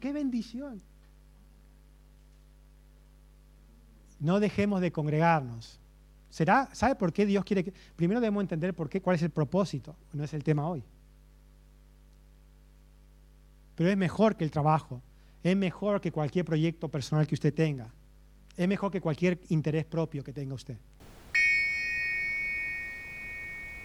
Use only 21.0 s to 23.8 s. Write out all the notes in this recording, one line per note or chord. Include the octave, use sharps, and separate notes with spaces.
A#6 C#7 D#7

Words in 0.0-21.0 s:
¿Qué bendición? no dejemos de congregarnos. ¿Será, ¿Sabe por qué Dios quiere que... Primero debemos entender por qué, cuál es el propósito. No es el tema hoy. Pero es mejor que el trabajo. Es mejor que cualquier proyecto personal que usted tenga. Es mejor que cualquier interés propio que tenga usted